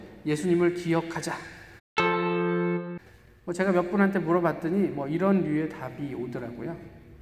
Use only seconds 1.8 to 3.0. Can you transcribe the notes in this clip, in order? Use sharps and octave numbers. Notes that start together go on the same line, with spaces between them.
F3 A4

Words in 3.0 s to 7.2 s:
뭐 제가 몇 분한테 물어봤더니 뭐 이런 류의 답이 오더라고요.